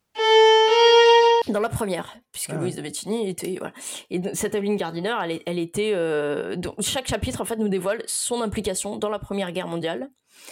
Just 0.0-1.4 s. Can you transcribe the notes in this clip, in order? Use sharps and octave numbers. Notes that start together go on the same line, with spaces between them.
A4
A#4